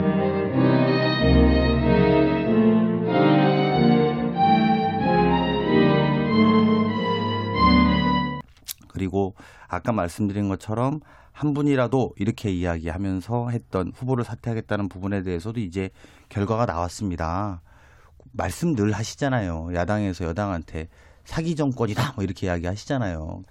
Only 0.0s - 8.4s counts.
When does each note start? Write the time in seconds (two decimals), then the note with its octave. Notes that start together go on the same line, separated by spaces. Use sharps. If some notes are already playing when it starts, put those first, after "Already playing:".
Already playing: F#2 D#3 G3
0.20 C5
0.51 C3 E3 G3 B3 D#4 C#5
0.84 D#5
1.16 C#2 C3 F3 A#3 D#4
1.48 D#5
1.79 F2 C#3 F#3 A#3 D#4 E5
2.44 A#2 F3 A3
3.07 D3 G3 C4 D#4 F5
3.39 F#5
3.71 D#2 D3 F3 A#3
4.36 G2 E3 A3 G5
5.00 C#2 C#3 F3 G#3 C4 G#5
5.32 A#5
5.64 F2 D3 G3 A#3 D#4 B5
6.27 G#2 D#3 F#3 A3 C6
6.91 G#2 F3 A#3 B5
7.56 D2 D3 F#3 B3 C6
7.88 B5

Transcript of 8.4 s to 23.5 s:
그리고 아까 말씀드린 것처럼 한 분이라도 이렇게 이야기하면서 했던 후보를 사퇴하겠다는 부분에 대해서도 이제 결과가 나왔습니다. 말씀 늘 하시잖아요. 야당에서 여당한테 사기 정권이다 뭐 이렇게 이야기하시잖아요.